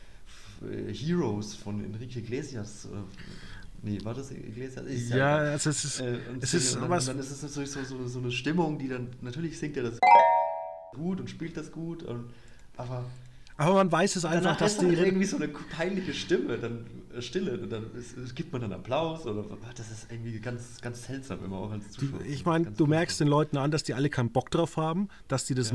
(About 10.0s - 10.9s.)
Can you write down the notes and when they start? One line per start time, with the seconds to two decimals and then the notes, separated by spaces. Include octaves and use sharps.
10.03 F#5
10.07 G#5
10.11 A#5
10.15 D5
10.19 E5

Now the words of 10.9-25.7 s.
gut und spielt das gut, und, aber Aber man weiß es einfach, dass die. halt irgendwie so eine peinliche Stimme, dann äh, Stille, und dann ist, gibt man dann Applaus oder das ist irgendwie ganz, ganz seltsam immer auch als Zuschauer. ich meine, du merkst den. Leuten an, dass die alle keinen Bock drauf haben, dass die das Ja.